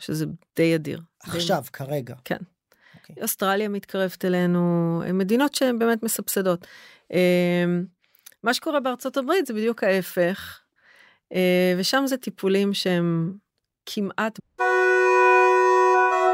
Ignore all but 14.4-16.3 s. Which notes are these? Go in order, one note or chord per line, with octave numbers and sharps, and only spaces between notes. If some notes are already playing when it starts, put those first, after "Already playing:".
F#4 B4
F#4 E5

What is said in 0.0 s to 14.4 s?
שזה די אדיר. עכשיו כרגע. כן. אוקיי. אוסטרליה מתקרבת אלינו, מדינות שהן באמת מסבסדות. אמ, מה שקורה בארצות הברית זה בדיוק ההפך, אה, ושם זה טיפולים שהם כמעט